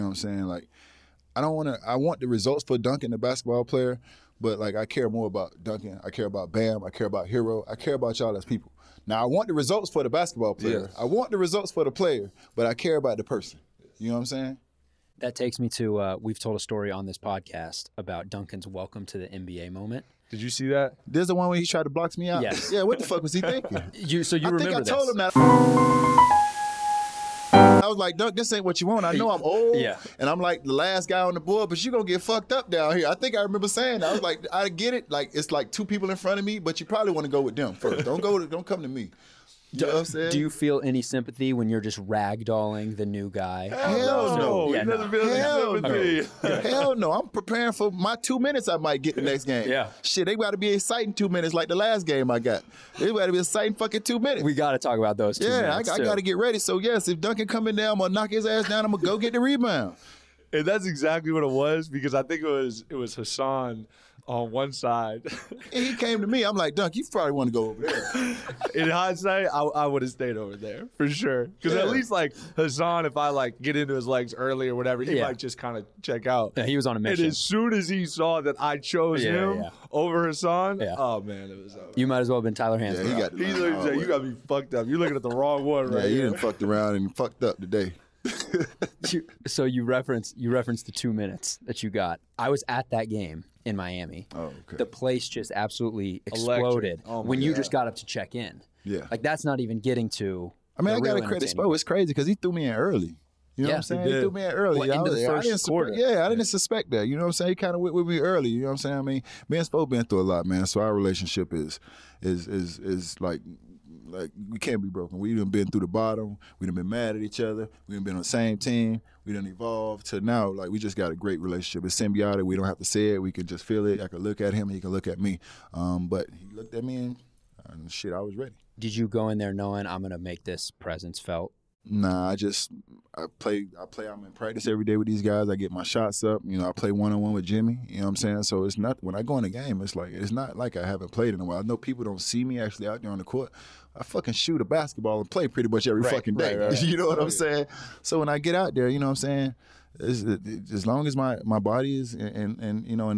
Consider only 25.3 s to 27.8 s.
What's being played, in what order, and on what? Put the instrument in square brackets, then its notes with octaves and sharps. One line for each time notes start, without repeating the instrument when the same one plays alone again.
[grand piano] C3 D#3 B3 C6
B5
C6
C6
C6
B5
G#5
G#2 G3 B3 G5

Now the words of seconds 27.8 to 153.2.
I was like, Dunk, this ain't what you want. I know I'm old. Yeah. And I'm like the last guy on the board, but you going to get fucked up down here. I think I remember saying that. I was like, I get it. Like, it's like two people in front of me, but you probably want to go with them first. Don't go, to, don't come to me. You know what Do you feel any sympathy when you're just ragdolling the new guy? Hell no. Yeah, no. feel Hell sympathy. no. Hell no. I'm preparing for my two minutes I might get the next game. Yeah. Shit, they got to be exciting two minutes like the last game I got. They got to be exciting fucking two minutes. We got to talk about those two yeah, I, minutes, I too. got to get ready. So, yes, if Duncan come in there, I'm going to knock his ass down. I'm going to go get the rebound. And that's exactly what it was because I think it was it was Hassan on one side. And he came to me. I'm like, Dunk, you probably want to go over there. In hindsight, I, I would have stayed over there for sure. Because at least like Hassan, if I like get into his legs early or whatever, he Yeah. might just kind of check out. Yeah, he was on a mission. And mission. as soon as he saw that I chose Yeah, him yeah. over Hassan, Yeah. oh man, it was over. You might as well have been Tyler Yeah, he got He literally said, "You got me fucked up. You're looking at the wrong one right? Yeah, right you here." done fucked around and fucked up today. So you reference you referenced the two minutes that you got. I was at that game in Miami. Oh, okay. The place just absolutely exploded Oh, my when you just got up to check in. Yeah. like that's not even getting to. I mean, the I got real to credit entertainment. Spo. It's crazy because he threw me in early. You know Yeah, what I'm saying? he He, threw me in early. Well, I, into was- the I didn't suspect- quarter. yeah, I didn't suspect that. You know what I'm saying? He kind of went with me early. You know what I'm saying? I mean, me and Spo been through a lot, man. So our relationship is is is is like like we can't be broken. We done been through the bottom. We done been mad at each other. We done been on the same team. We done evolved to now like we just got a great relationship. It's symbiotic. We don't have to say it. We can just feel it. I can look at him. He can look at me. Um, but he looked at me and, and shit, I was ready. Did you go in there knowing I'm to make this presence felt? Nah, I just I play I play I'm in practice every day with these guys. I get my shots up. You know, I play one on one with Jimmy. You know what I'm saying? So it's not when I go in a game, it's like it's not like I haven't played in a while. I know people don't see me actually out there on the court. I fucking shoot a basketball and play pretty much every Right, fucking day. right, right. you know what Oh, I'm saying? So when I get out there, you know what I'm saying? It's, it- as long as my, my body is in, in, in you know in